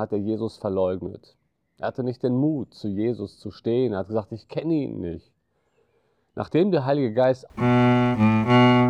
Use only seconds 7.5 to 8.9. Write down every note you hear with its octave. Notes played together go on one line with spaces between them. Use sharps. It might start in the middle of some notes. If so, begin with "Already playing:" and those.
B2
A2
B2